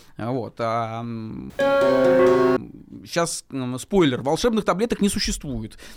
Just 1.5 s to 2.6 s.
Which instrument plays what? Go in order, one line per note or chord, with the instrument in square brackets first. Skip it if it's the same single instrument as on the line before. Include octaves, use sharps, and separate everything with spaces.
[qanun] C#4 [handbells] C#5
[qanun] C3
[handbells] C5
[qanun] F#3
[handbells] F#4
[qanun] C3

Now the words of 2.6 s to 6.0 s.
сейчас спойлер, волшебных таблеток не существует.